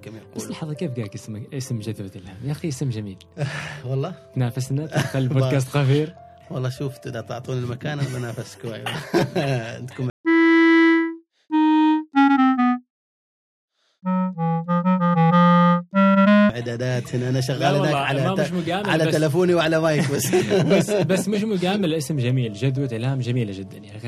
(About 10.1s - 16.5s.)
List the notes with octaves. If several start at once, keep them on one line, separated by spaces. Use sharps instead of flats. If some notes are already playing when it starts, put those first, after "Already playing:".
E4
D#4
C#4
C#4
C4
B3
F#3
E3
F3
F#3
F3
E3
F3
G3
G3
G#3